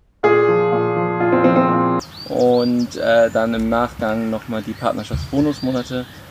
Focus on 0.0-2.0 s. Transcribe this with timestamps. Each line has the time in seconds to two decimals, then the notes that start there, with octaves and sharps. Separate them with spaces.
0.23 A#2 G#4
0.48 F3
0.72 A#2
0.96 F3
1.20 A#2 F4
1.32 C4
1.44 F3 C4
1.56 C4
1.68 A#2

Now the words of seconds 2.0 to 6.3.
und äh, dann im Nachgang nochmal die Partnerschaftsbonusmonate